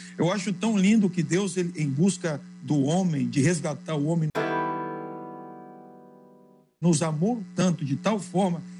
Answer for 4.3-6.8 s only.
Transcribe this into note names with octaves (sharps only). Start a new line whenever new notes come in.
D#3 F#3 G3 B3 E4 A4